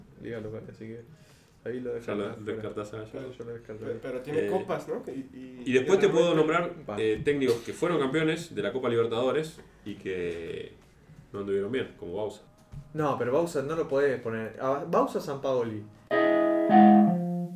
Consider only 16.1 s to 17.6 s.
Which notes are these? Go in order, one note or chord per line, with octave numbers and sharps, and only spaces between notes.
E4 G#4 D#5
G#3 E4 D#5 F5 F#5
F3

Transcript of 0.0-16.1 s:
liga local, así que ahí lo Ya lo descartas a Gallardo. Yo lo descarto. Pero, pero tiene Eh, copas, ¿no? Y, Y después te puedo nombrar eh, técnicos que fueron campeones de la Copa Libertadores y que no anduvieron bien, como Bausa. No, pero Bausa no lo podés poner. A Bausa San Paoli